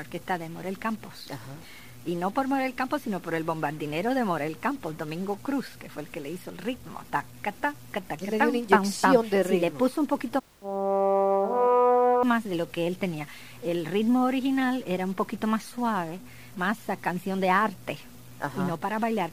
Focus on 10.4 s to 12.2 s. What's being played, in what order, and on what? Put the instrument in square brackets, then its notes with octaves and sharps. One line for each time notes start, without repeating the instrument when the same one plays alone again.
[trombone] G3
B3